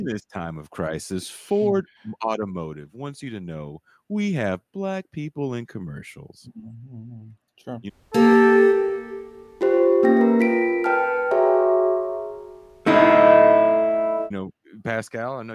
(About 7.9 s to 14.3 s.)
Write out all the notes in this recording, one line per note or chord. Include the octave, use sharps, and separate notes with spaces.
A#3 G4 A4
F4 G4 C5
A#3 C#4 G5 A#6
A#4 B4
F4 B6 D7
B4 G5 A5 F6
F#4 G#4 C#5 E5 A#5
A3 D#4 E4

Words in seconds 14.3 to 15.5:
know, Pascal, I know